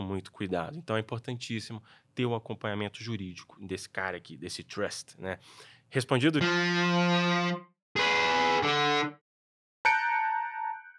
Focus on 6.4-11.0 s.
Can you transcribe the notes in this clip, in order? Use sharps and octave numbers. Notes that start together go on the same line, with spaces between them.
F3
G#4 B4
D3
A5 A#5 F#6 G6 C#7 D7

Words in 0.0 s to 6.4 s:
muito cuidado. Então é importantíssimo ter o um acompanhamento jurídico desse cara aqui, desse trust, né? Respondido,